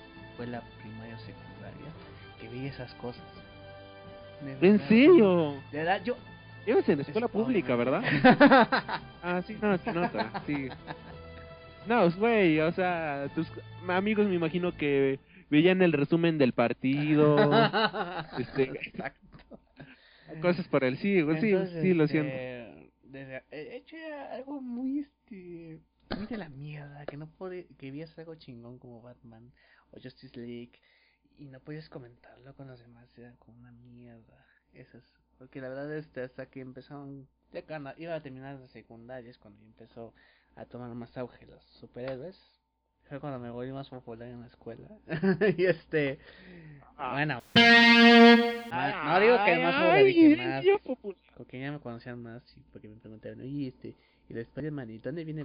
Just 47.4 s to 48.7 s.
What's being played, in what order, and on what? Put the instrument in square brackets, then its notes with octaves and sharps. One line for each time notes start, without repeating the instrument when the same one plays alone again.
[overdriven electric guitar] A#3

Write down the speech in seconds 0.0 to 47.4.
escuela primaria o secundaria que veía esas cosas. ¿En serio? De verdad, yo. Ibas en escuela Spoiler. pública, ¿verdad? Ah, sí, no, se nota, sí. No, güey, o sea, tus amigos me imagino que veían el resumen del partido, este, Exacto. cosas por el sí, güey, sí, Entonces, sí, lo este, siento. Desde, he hecho algo muy este muy de la mierda, que no puede, que veías algo chingón como Batman o Justice League y no podías comentarlo con los demás, era como una mierda. Eso es, porque la verdad este hasta que empezaron, ya cuando iba a terminar la secundaria es cuando empezó a tomar más auge los superhéroes. Fue cuando me volví más popular en la escuela. y este, bueno,